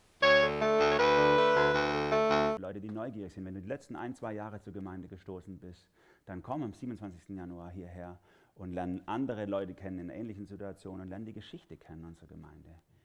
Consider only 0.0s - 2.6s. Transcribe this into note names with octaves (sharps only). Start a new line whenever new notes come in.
D2 C#5
D3
A3
D2
C#5
D2 B4
D3
A3
D2
D2
D3
A3
D2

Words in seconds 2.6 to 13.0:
Leute, die neugierig sind. Wenn du die letzten ein, zwei Jahre zur Gemeinde gestoßen bist, dann komm am 27. Januar hierher und lern andere Leute kennen in ähnlichen Situationen und lern die Geschichte kennen unserer Gemeinde.